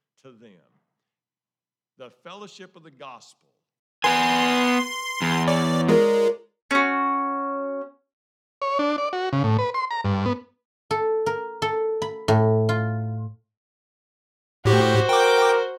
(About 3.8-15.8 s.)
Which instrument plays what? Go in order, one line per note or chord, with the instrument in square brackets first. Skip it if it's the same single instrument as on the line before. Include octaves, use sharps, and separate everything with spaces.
[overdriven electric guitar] B3 G#5 [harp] B4 [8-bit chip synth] C6
[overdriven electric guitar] E2
[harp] C#5 [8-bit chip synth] D5
[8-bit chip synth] G#3 [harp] F4 A#4 D5
[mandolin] C#4 F#4
[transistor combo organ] C#5
D4
D5
F#4
C#3
A2
B4
C6
A#5
G2
B3
[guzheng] A4
A#4
A4
B5
A2
F4
[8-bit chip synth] A2 G4 [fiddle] F#4 C5
[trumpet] A#4 [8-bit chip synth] G5 D6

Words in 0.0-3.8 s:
to them. The fellowship of the gospel.